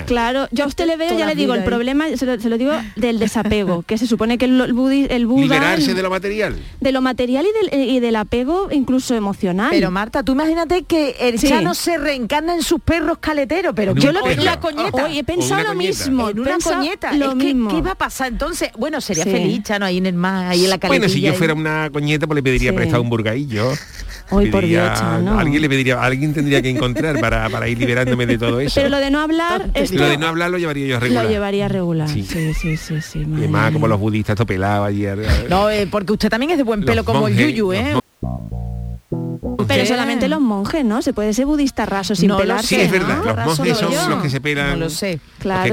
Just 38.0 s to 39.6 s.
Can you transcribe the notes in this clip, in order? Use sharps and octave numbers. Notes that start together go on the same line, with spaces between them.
B1
A1
A#1
B2 E3
B1 B2 D3 B3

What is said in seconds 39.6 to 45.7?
Pero solamente los monjes, ¿no? Se puede ser budista raso sin No lo pelarse. Sí, es verdad. ¿no? Los monjes son yo. los que se pelan. No lo sé. Los que Claro.